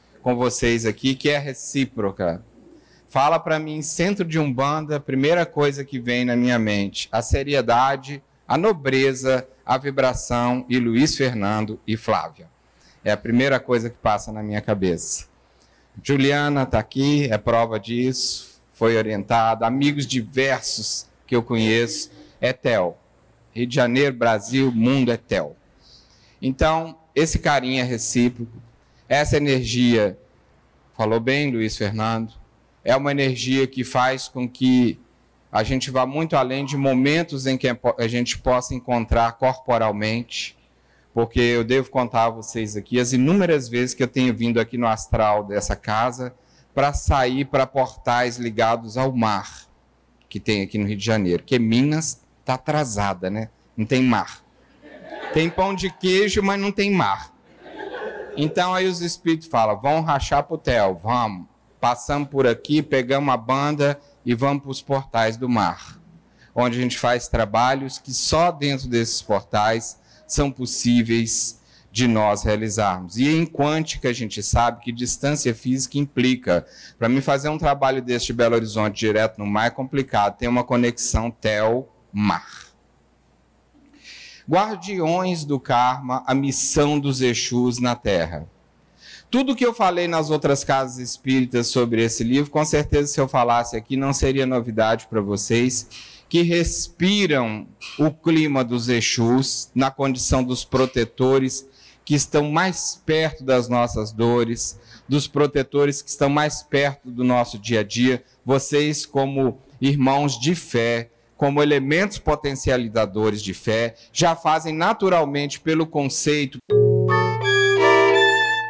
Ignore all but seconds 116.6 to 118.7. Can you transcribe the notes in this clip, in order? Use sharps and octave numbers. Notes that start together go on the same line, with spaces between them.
A#2 F#3 G#4
A4 C#6 D#6 A6
G4 D6 G#6
E4 A#4 D5
A#4 A5 A6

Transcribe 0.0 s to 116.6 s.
com vocês aqui, que é recíproca. Fala para mim, centro de Umbanda, primeira coisa que vem na minha mente, a seriedade, a nobreza, a vibração e Luiz Fernando e Flávia. É a primeira coisa que passa na minha cabeça. Juliana está aqui, é prova disso, foi orientada, amigos diversos que eu conheço, é Tel. Rio de Janeiro, Brasil, mundo é Tel. Então, esse carinho é recíproco, essa energia, falou bem Luiz Fernando, é uma energia que faz com que a gente vá muito além de momentos em que a gente possa encontrar corporalmente, porque eu devo contar a vocês aqui as inúmeras vezes que eu tenho vindo aqui no astral dessa casa para sair para portais ligados ao mar que tem aqui no Rio de Janeiro, que Minas está atrasada, né? Não tem mar. Tem pão de queijo, mas não tem mar. Então aí os espíritos falam: vão rachar pro hotel, vamos passamos por aqui, pegamos a banda e vamos para os portais do mar, onde a gente faz trabalhos que só dentro desses portais são possíveis de nós realizarmos. E em quântica a gente sabe que distância física implica. Para mim fazer um trabalho deste Belo Horizonte direto no mar é complicado, tem uma conexão tel-mar. Guardiões do Karma, a missão dos Exus na Terra. Tudo que eu falei nas outras casas espíritas sobre esse livro, com certeza, se eu falasse aqui, não seria novidade para vocês, que respiram o clima dos Exus, na condição dos protetores que estão mais perto das nossas dores, dos protetores que estão mais perto do nosso dia a dia. Vocês, como irmãos de fé, como elementos potencializadores de fé, já fazem naturalmente pelo conceito,